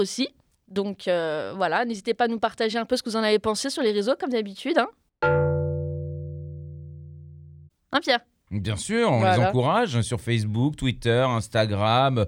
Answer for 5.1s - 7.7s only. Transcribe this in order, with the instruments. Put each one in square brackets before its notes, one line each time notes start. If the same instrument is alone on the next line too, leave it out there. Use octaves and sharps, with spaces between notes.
[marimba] F2 D3 B4 F6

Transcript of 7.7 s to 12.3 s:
hein Pierre? Bien sûr, on les encourage sur Facebook, Twitter, Instagram.